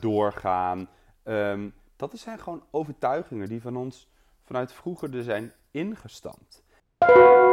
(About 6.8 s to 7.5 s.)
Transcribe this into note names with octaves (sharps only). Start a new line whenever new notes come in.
F5
B4
F#4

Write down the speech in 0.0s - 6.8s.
doorgaan. Um, dat zijn gewoon overtuigingen die van ons vanuit vroeger er zijn ingestampt.